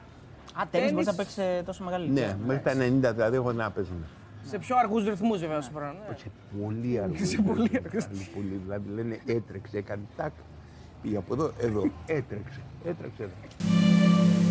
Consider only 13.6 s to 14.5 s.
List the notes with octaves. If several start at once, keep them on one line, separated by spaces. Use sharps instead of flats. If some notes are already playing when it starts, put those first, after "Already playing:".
Already playing: G#1 G#2 F3
D5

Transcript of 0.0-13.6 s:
Α, τέννη μπορεί Τέννις. να παίξει τόσο μεγάλη Ναι, ηλικία. μέχρι τα 90 δηλαδή έχω να παίζουν. Σε πιο αργούς ρυθμούς βέβαια όσο πράγμα. ναι. Σε πολύ αργό. Σε πολύ αργό. Πολύ, πολύ. Δηλαδή λένε έτρεξε, έκανε τάκ. Πήγε από εδώ, εδώ. Έτρεξε. Έτρεξε εδώ.